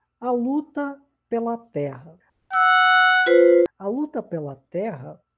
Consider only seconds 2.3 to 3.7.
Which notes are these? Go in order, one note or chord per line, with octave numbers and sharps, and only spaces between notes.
F#5 E6
F4 B4 C5